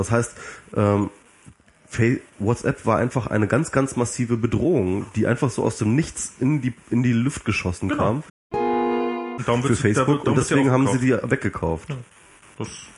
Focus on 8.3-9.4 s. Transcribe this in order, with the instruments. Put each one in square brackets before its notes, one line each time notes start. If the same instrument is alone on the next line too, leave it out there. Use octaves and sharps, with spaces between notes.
[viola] B3 F4 [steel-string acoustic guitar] G#4 A#4 G#5